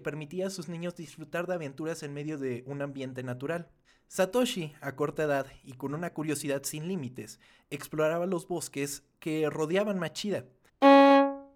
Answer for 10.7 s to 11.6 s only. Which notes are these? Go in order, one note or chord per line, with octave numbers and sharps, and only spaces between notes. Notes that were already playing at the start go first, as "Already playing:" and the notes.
C#4